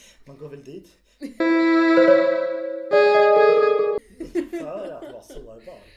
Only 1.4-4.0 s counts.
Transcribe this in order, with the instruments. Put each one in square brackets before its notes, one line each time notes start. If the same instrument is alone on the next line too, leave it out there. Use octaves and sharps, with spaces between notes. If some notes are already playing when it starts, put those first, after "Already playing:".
Already playing: [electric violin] E4 [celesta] C5
[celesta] C5
C#5
[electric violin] G#4 [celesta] D5
[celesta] D#5
[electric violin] G#4 [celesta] A4
[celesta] A#4
A4
G#4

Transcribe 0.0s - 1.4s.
Man går väl dit